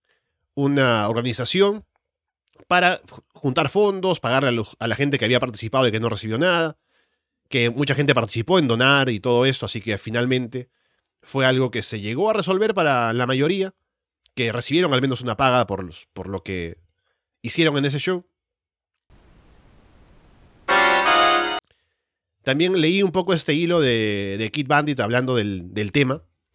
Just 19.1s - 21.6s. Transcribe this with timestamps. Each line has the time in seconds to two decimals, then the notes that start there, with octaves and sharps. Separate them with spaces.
20.69 F3 G3 C4 C#4 F#4 G4
21.06 G#3 D#4 F4 G#4 D#5 F#5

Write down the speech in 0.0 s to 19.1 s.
una organización para juntar fondos, pagarle a, la gente que había participado y que no recibió nada, que mucha gente participó en donar y todo esto, así que finalmente fue algo que se llegó a resolver para la mayoría, que recibieron al menos una paga por, los- por lo que hicieron en ese show.